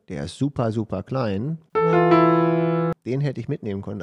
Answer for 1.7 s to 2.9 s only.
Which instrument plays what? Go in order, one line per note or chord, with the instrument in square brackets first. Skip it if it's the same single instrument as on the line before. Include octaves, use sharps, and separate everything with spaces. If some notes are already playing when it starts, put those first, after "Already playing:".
[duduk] E3 [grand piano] A4
[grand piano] F4
E4